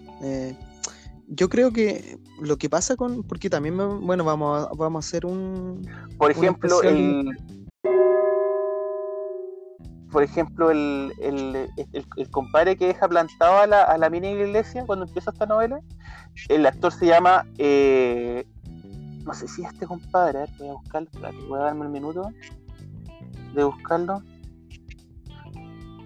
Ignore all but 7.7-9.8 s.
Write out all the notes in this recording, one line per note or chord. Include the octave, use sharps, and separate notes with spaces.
F#4 G4 D#5